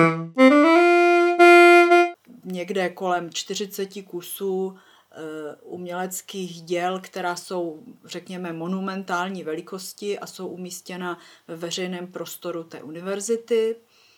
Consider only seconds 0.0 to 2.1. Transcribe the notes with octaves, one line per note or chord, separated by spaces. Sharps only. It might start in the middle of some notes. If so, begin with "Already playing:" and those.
Already playing: E3
C4
D4
E4
F4
F4
F4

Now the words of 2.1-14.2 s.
někde kolem 40 kusů Eh, uměleckých děl, která jsou, řekněme, monumentální velikosti a jsou umístěna ve veřejném prostoru té univerzity.